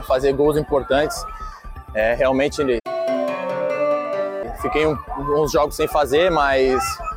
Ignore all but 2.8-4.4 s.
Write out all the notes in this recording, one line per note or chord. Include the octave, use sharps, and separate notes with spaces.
F#4 E5
C4
D5
F#3
C5
D3
D4 D5
B3
E5
G3 D5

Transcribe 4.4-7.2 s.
fiquei um, uns jogos sem fazer, mas